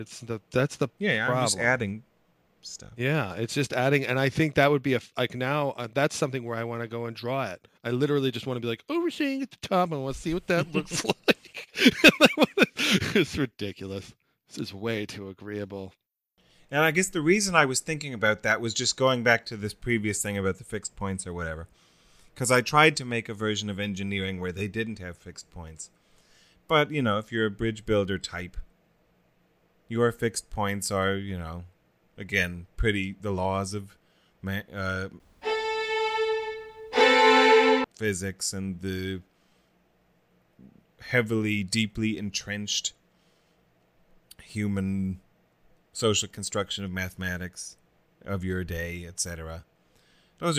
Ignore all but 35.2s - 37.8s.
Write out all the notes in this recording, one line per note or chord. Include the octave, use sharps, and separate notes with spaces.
A4
C4 A4 B4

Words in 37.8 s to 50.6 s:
physics and the heavily, deeply entrenched human social construction of mathematics of your day, etc. Those